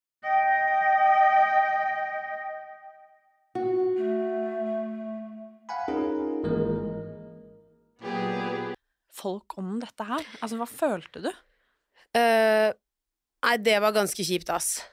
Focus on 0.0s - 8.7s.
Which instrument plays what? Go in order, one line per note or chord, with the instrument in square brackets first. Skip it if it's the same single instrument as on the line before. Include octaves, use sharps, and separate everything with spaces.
[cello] D#5 G5
[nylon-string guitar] F#4
[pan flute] A3
[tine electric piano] F5 F#5 G#5 B5
C#4 D#4 F4 G#4 A#4
G#1 E3 G#3 A#3 A#4 D#5
[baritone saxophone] A#2 [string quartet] F#3 G4 B4 [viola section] B3 G#4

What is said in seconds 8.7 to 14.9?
folk om dette her? Altså, hva følte du? Uh, nei, det var ganske kjipt, ass.